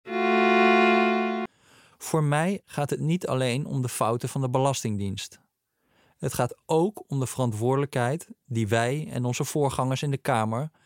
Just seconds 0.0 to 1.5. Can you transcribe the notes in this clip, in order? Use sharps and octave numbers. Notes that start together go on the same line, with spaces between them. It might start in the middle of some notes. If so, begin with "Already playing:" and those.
A3 F4 F#4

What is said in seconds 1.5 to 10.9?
Voor mij gaat het niet alleen om de fouten van de Belastingdienst. Het gaat ook om de verantwoordelijkheid die wij en onze voorgangers in de Kamer